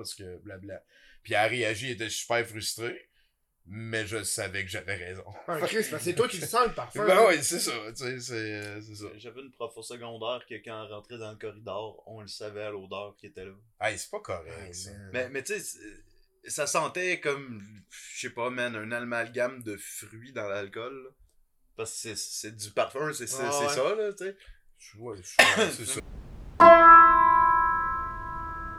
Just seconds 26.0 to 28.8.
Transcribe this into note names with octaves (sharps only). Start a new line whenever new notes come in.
E4 C6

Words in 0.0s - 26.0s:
Parce que blabla. Puis elle a réagi, elle était super frustrée. Mais je savais que j'avais raison. Ah, Chris, c'est toi qui le sens, le parfum. Ben oui, c'est ça, tu sais, c'est, euh, c'est ça. J'avais une prof au secondaire que quand elle rentrait dans le corridor, on le savait à l'odeur qui était là. Hey, c'est pas correct, ça. Mais, mais tu sais, ça sentait comme, je sais pas, man, un amalgame de fruits dans l'alcool. là. Parce que c'est- c'est du parfum, c'est c'est- Ah, ouais. ça, là, tu sais. Je- ouais, je- c'est ça.